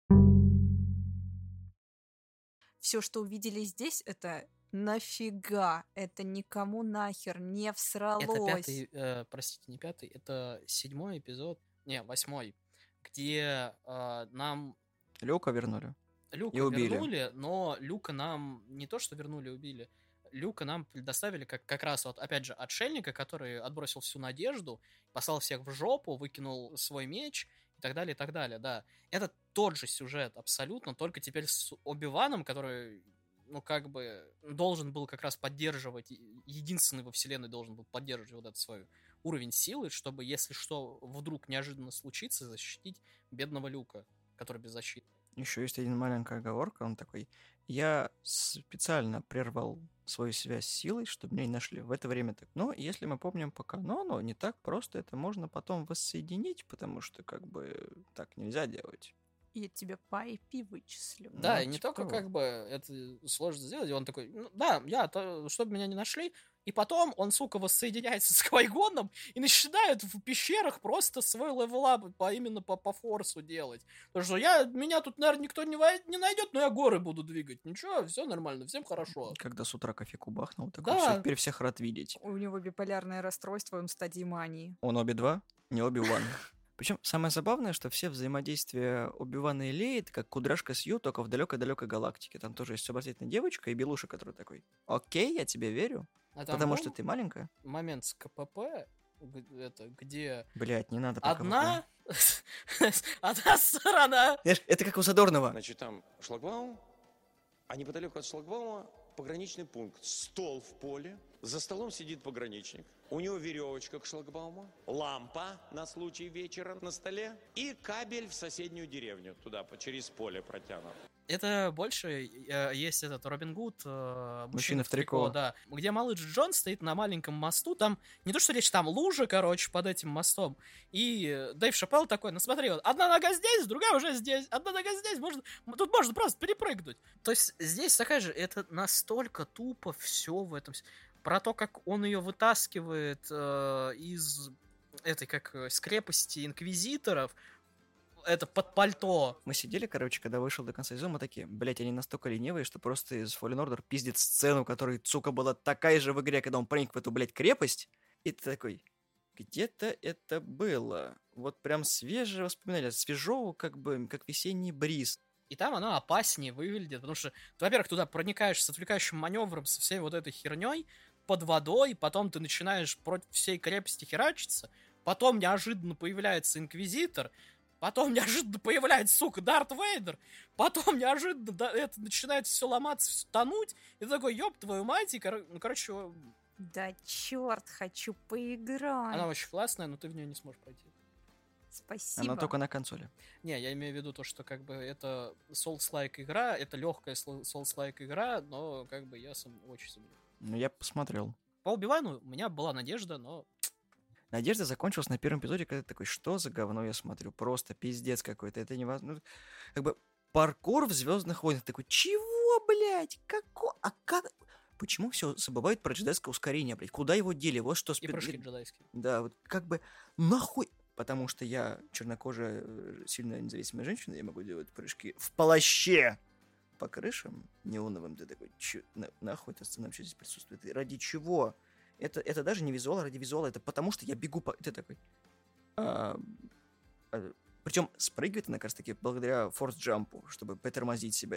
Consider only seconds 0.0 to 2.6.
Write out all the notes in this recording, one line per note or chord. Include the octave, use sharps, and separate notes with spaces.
F#1 G3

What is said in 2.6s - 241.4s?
все, что увидели здесь, это нафига, это никому нахер не всралось. Это пятый, э, простите, не пятый, это седьмой эпизод, не, восьмой, где э, нам Люка вернули. Люка И убили. вернули, но Люка нам не то, что вернули, убили. Люка нам предоставили как, как раз вот, опять же, отшельника, который отбросил всю надежду, послал всех в жопу, выкинул свой меч и так далее, и так далее, да. Это тот же сюжет абсолютно, только теперь с Оби-Ваном, который, ну, как бы, должен был как раз поддерживать, единственный во вселенной должен был поддерживать вот этот свой уровень силы, чтобы, если что, вдруг неожиданно случится, защитить бедного Люка, который без защиты. Еще есть один маленькая оговорка, он такой, я специально прервал свою связь с силой, чтобы меня не нашли. В это время так. Но если мы помним по канону, не так просто это можно потом воссоединить, потому что как бы так нельзя делать. Я тебя по IP вычислю. Да, Ну, и не типа только того. как бы это сложно сделать, и он такой, ну, да, я, то, чтобы меня не нашли, и потом он, сука, воссоединяется с Квайгоном и начинает в пещерах просто свой level up по, именно по, по форсу делать. Потому что я, меня тут, наверное, никто не, вой- не найдет, но я горы буду двигать. Ничего, все нормально, всем хорошо. Когда с утра кофейку бахнул, такой, Да. все, теперь всех рад видеть. У него биполярное расстройство, он в стадии мании. Он Оби-2, не Оби-Ван. Причем самое забавное, что все взаимодействия Оби-Вана и Леи, это как Кудряшка Сью, только в далекой-далекой галактике. Там тоже есть сообразительная девочка и Белуши, который такой, окей, я тебе верю, А там потому был что ты маленькая. момент с КПП, это, где Блять, не надо одна, одна сторона это как у Задорнова. Значит, там шлагбаум, а неподалеку от шлагбаума пограничный пункт. Стол в поле, за столом сидит пограничник. У него веревочка к шлагбауму, лампа на случай вечера на столе и кабель в соседнюю деревню, туда, по- через поле протянут. Это больше э, есть этот Робин Гуд, э, Мужчина в трико. да, где малыш Джон стоит на маленьком мосту, там не то что речь, там лужа, короче, под этим мостом, и э, Дэйв Шапелл такой, ну смотри, вот одна нога здесь, другая уже здесь, одна нога здесь, можно, тут можно просто перепрыгнуть. То есть здесь такая же, это настолько тупо все в этом, про то, как он ее вытаскивает э, из этой, как, э, с крепости инквизиторов, это под пальто. Мы сидели, короче, когда вышел до конца сезона, мы такие, блять, они настолько ленивые, что просто из Fallen Order пиздит сцену, которая, сука, была такая же в игре, когда он проник в эту, блядь, крепость. И ты такой, где-то это было. Вот прям свежее воспоминание, свежо, как бы, как весенний бриз. И там оно опаснее выглядит, потому что, во-первых, туда проникаешь с отвлекающим маневром, со всей вот этой херней, под водой, потом ты начинаешь против всей крепости херачиться, потом неожиданно появляется Инквизитор, потом неожиданно появляется, сука, Дарт Вейдер, потом неожиданно да, это начинает все ломаться, все тонуть, и ты такой, ёб твою мать, и, кор- ну, короче, Да черт, хочу поиграть. она очень классная, но ты в нее не сможешь пройти. Спасибо. Она только на консоли. Не, я имею в виду то, что как бы это Souls-like игра, это легкая Souls-like игра, но как бы я сам очень сомневаюсь. Ну, я посмотрел. По Убивану у меня была надежда, но Надежда закончилась на первом эпизоде, когда ты такой, что за говно я смотрю? Просто пиздец какой-то. Это невозможно. Ну, как бы паркур в Звездных войнах. Такой, чего, блядь? Како? А как? Почему все забывают про джедайское ускорение, блядь? Куда его дели? Вот что... и спи- прыжки джедайские. Да, вот как бы нахуй... Потому что я чернокожая, э, сильно независимая женщина, я могу делать прыжки в плаще по крышам неоновым. Ты такой, чё, на- нахуй эта сцена вообще здесь присутствует? И ради чего? Это, это даже не визуал ради визуала, это потому что я бегу по... Ты такой... причем спрыгивает она как раз таки благодаря форс-джампу, чтобы притормозить себя.